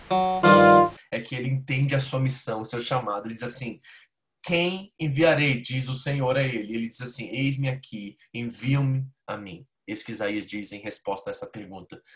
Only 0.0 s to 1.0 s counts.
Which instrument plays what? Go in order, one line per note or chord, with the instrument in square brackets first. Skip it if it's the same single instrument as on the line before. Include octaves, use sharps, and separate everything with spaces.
[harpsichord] F#3
[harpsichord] G2 F3 G3 [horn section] D#3 F4